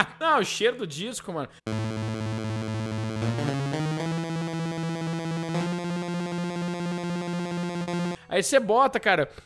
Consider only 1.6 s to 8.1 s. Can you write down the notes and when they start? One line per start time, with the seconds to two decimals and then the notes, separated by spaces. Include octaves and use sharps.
1.66 A2
3.22 A#2
3.38 D3
3.48 C#3
3.73 D#3
4.00 E3
5.54 F3
7.87 F3